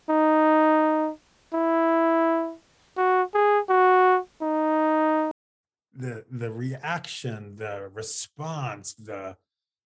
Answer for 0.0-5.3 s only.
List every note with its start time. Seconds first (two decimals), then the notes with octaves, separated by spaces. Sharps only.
0.10 D#4
1.54 E4
2.97 F#4
3.34 G#4
3.69 F#4
4.42 D#4